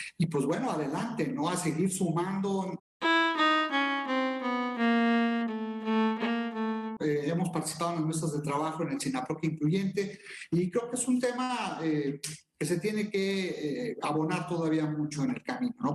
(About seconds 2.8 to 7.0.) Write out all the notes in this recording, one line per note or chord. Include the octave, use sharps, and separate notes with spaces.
E4
D#4
C#4
C4
B3
A#3
A3
A3
A#3
A3